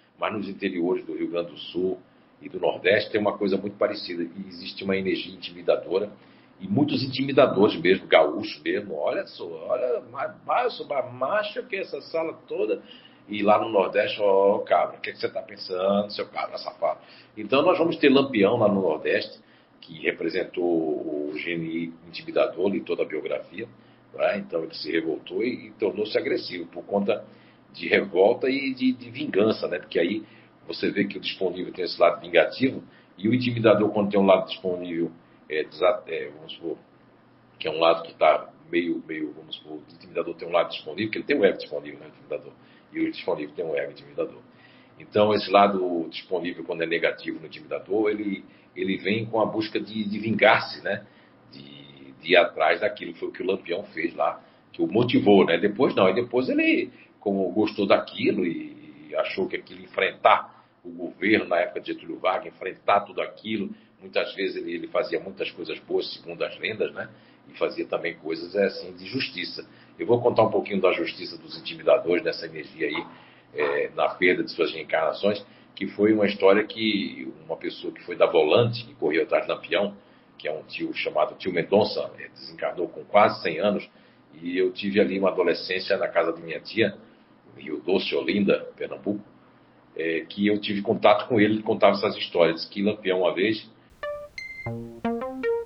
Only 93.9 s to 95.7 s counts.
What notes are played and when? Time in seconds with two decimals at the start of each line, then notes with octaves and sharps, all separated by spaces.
94.03 D5
94.38 C7
94.66 A#2
95.05 A#3
95.21 C4
95.43 A#4